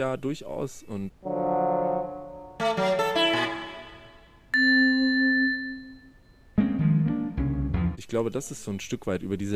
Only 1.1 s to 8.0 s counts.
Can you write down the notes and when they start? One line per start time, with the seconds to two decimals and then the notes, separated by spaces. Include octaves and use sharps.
1.25 D3 F3 F#3
2.60 A3
2.77 F#3
2.99 A4
3.15 E4
3.33 A#2
4.54 C4 A6
6.58 G#3 A#3 C4 C#4
6.79 D#3 F3 G#3
7.06 A#3 B3 D4
7.37 C2 C#3 C#4
7.73 E2 F3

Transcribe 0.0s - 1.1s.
ja durchaus, und